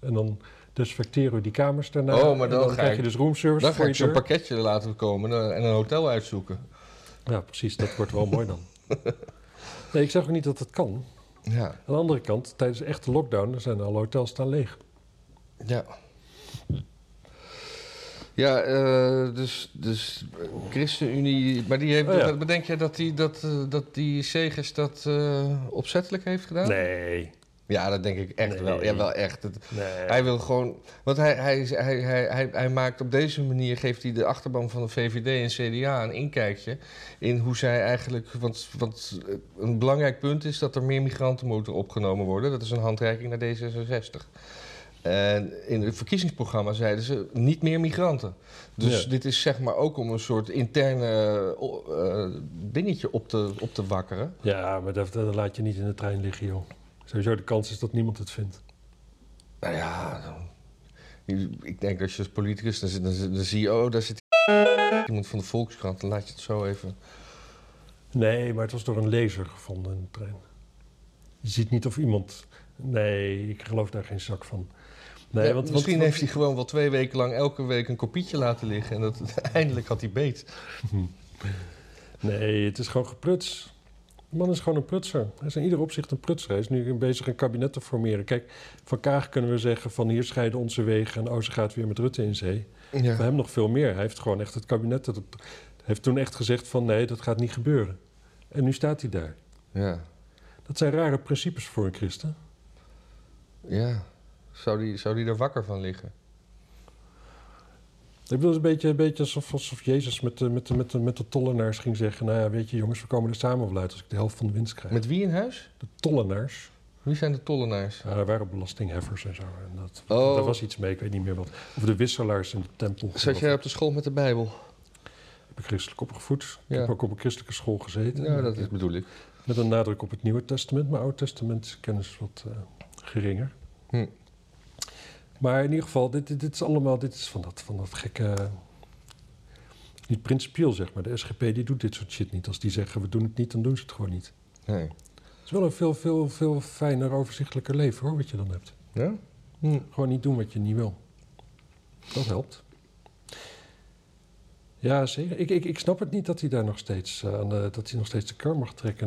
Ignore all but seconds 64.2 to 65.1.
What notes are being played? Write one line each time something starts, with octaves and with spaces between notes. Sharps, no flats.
E5
G#3
B4
G#4
A3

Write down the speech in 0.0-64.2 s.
En dan desinfecteren we die kamers daarna. Oh, maar dan ga krijg ik- je dus roomservice Dan ga ik je zo'n pakketje laten komen eh, en een hotel uitzoeken. Ja, precies. Dat wordt wel mooi dan. Nee, ik zeg ook niet dat het kan. Ja. Aan de andere kant, tijdens de echte lockdown, dan zijn alle hotels staan leeg. Ja. Ja, eh, dus, dus eh, ChristenUnie... Maar die heeft, Oh, ja. bedenk jij dat die, dat, eh, dat die Segers dat opzettelijk heeft gedaan? Nee. Ja, dat denk ik echt Nee. wel. Ja, wel echt. Het- nee. Hij wil gewoon... Want hij, hij, hij, hij, hij, hij maakt op deze manier... geeft hij de achterban van de VVD en CDA een inkijkje... in hoe zij eigenlijk... Want, want een belangrijk punt is dat er meer migranten moeten opgenomen worden. Dat is een handreiking naar D66. En in het verkiezingsprogramma zeiden ze niet meer migranten. Dus Ja. dit is zeg maar ook om een soort interne eh, dingetje op te, op te wakkeren. Ja, maar dat, dat laat je niet in de trein liggen, joh. Sowieso de kans is dat niemand het vindt. Nou ja, ik denk als je als politicus, dan, zit- dan, dan zie je, oh, daar zit